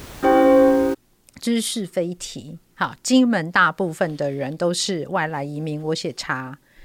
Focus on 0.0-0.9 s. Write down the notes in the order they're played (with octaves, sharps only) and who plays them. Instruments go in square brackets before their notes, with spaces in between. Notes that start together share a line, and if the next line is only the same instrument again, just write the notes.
[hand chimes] C#4 E4 G4 C5 G5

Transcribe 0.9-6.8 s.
知识非题。好，金门大部分的人都是外来移民，我写叉。